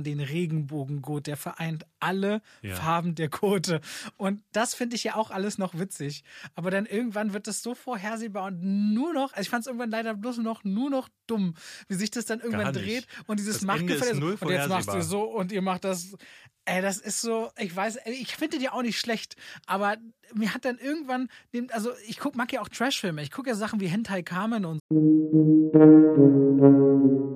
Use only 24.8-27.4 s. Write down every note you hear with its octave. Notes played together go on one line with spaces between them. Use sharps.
D#3
D#3
D#3
C#3
C#3
C3